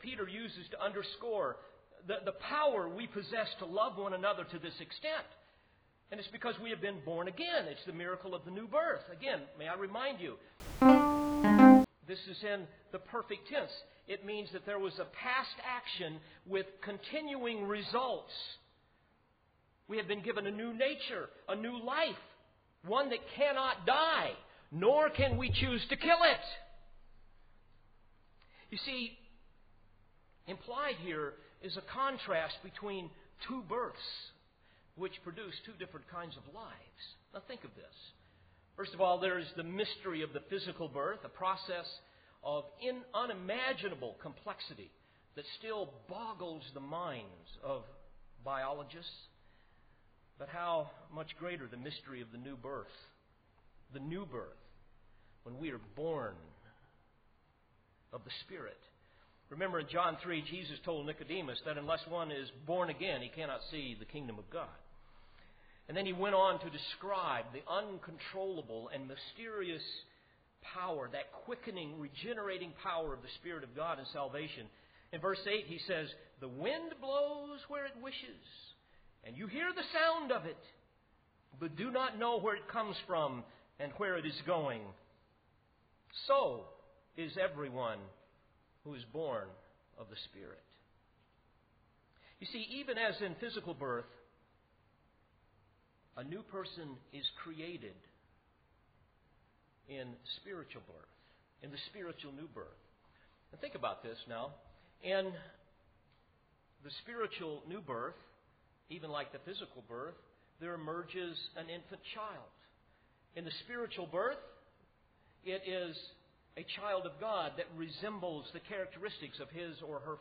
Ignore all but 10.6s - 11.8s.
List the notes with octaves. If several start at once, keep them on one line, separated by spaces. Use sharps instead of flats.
C4
D4
G#3
C4